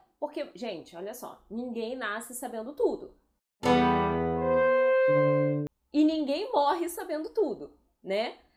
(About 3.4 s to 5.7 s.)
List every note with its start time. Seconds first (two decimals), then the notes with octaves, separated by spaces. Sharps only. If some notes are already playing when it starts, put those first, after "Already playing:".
3.63 E2 G3 B3 A4
4.37 C5
5.08 D3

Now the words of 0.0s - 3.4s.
Porque, gente, olha só, ninguém nasce sabendo tudo.